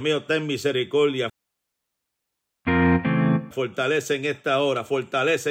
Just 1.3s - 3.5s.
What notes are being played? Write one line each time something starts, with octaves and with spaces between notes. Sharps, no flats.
F2 C4 F4 A#4
C#3 E3 A3 C4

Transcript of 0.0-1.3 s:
mío, ten misericordia,